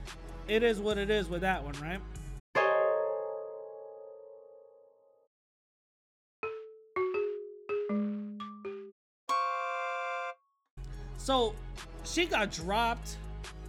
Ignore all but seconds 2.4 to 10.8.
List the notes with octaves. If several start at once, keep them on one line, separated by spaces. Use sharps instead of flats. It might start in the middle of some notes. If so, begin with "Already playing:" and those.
A4 A#4 C5 C#5 D#5 G#5
A4
F#4
G#4
G#4
G#3
D6
G4
C5 F5 C#6 D6